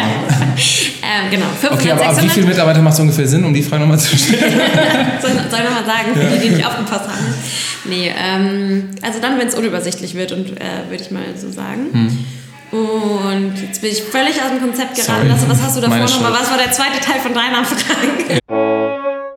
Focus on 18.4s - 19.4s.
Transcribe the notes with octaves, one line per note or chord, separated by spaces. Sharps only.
A2 C#4
C#5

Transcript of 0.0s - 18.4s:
ähm, genau, 500, Okay, aber 600? ab wie viele Mitarbeiter macht es ungefähr Sinn, um die Frage nochmal zu stellen? soll, soll ich nochmal sagen, für die, die nicht aufgepasst haben? Nee, ähm, also dann, wenn es unübersichtlich wird, und äh, würde ich mal so sagen. Hm. Und jetzt bin ich völlig aus dem Konzept geraten. Sorry. Was hast du davor nochmal? Was war der zweite Teil von deiner Frage?